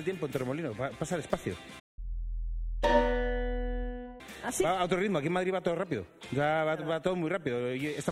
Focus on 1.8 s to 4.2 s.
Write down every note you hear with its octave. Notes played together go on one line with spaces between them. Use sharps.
E1
B3 D5 A#5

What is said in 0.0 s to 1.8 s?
el tiempo en Torremolinos? Pasa despacio.